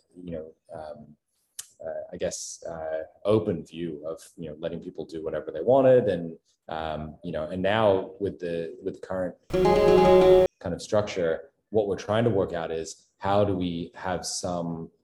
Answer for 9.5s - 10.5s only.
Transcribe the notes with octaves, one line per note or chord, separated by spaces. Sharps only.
F#3
G#3
G#3
F#3
G#3
F#3
F#3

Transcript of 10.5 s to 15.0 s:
kind of structure, what we're trying to work out is how do we have some